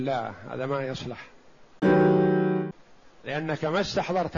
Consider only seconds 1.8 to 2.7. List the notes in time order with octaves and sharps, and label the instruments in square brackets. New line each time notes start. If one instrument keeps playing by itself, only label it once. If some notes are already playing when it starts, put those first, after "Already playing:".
[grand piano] D#3 F#3 A3 G4 B4